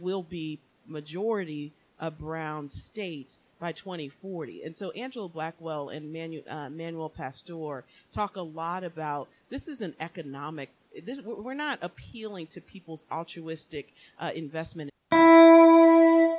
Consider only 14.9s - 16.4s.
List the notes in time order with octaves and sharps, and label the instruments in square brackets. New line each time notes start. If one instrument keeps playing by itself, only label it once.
[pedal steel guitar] E4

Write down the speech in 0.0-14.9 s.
will be majority a brown state by 2040. And so Angela Blackwell and Manu, uh, Manuel Pastor talk a lot about this is an economic. This, we're not appealing to people's altruistic uh, investment